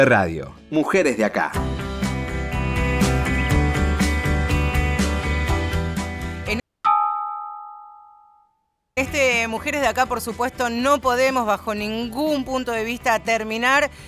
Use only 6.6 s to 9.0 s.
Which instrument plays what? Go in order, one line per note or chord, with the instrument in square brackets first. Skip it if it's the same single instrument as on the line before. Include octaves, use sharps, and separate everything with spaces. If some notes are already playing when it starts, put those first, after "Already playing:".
[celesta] G#5 A5 D#6 E6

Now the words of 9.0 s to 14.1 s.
este Mujeres de Acá, por supuesto, no podemos bajo ningún punto de vista terminar